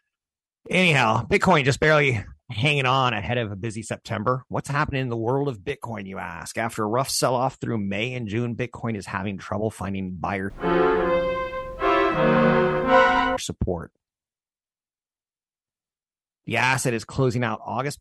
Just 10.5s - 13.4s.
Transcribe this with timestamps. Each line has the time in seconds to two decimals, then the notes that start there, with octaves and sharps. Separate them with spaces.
10.61 F3 F#3 C#4 A4
11.07 C5
11.81 E4 F4 G4 C#5 E5
12.15 D#3 F#3 A#3 C5
12.87 C4 A#4 F#5 A#5 B5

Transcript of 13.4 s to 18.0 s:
support. The asset is closing out August.